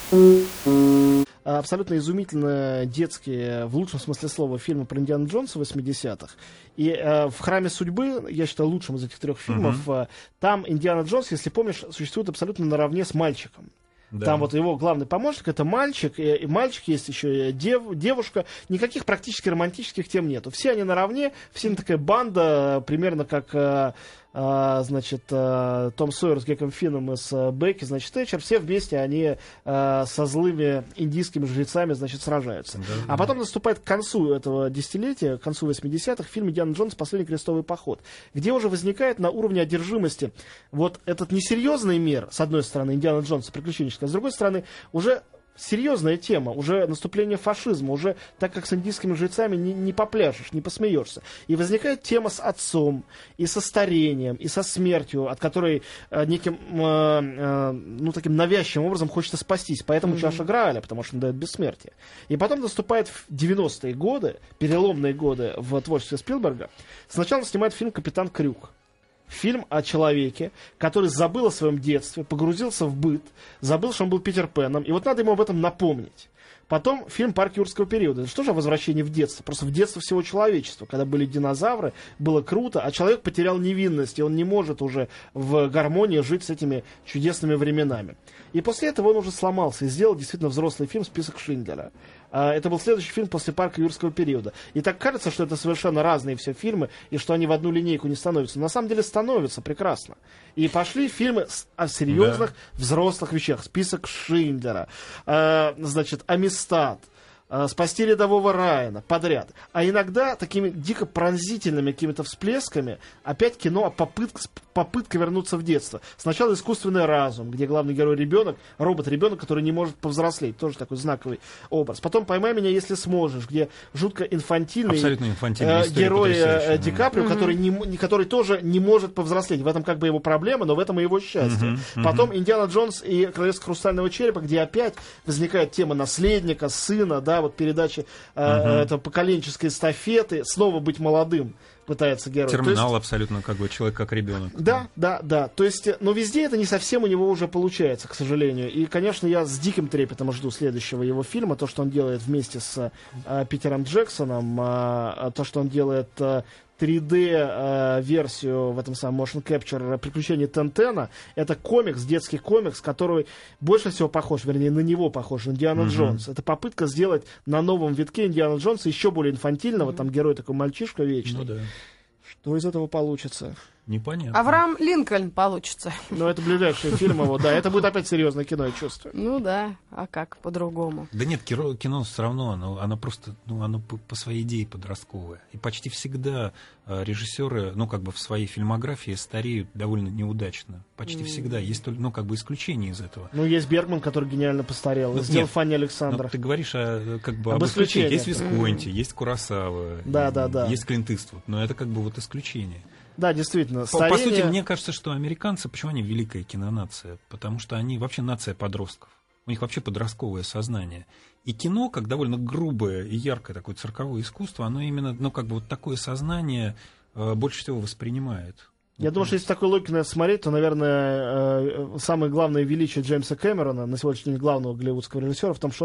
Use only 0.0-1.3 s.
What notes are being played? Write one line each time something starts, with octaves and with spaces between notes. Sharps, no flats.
F#3
C#3